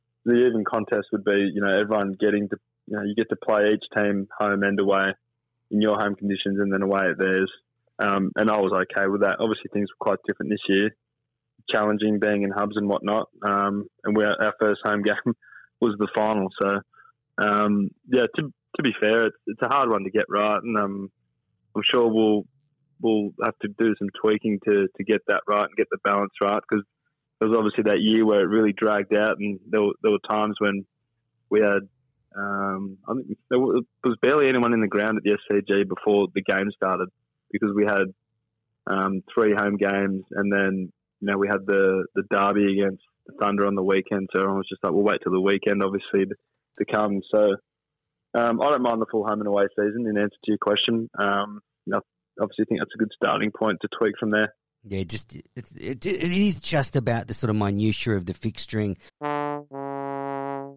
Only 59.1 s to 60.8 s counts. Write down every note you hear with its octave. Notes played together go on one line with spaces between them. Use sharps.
D3
C#3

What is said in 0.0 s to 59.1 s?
the even contest would be, you know, everyone getting to, you know, you get to play each team home and away in your home conditions, and then away at theirs. Um, and I was okay with that. Obviously, things were quite different this year, challenging being in hubs and whatnot. Um, and we our first home game was the final. So, um, yeah, to, to be fair, it's, it's a hard one to get right, and um, I'm sure we'll we'll have to do some tweaking to, to get that right and get the balance right because there was obviously that year where it really dragged out, and there were, there were times when we had um, I think there was barely anyone in the ground at the SCG before the game started because we had um, three home games and then you know we had the the derby against the Thunder on the weekend. So everyone was just like, we'll wait till the weekend, obviously, to, come. So um, I don't mind the full home and away season. In answer to your question, um, know, obviously think that's a good starting point to tweak from there. Yeah, just it, it, it is just about the sort of minutiae of the fixturing.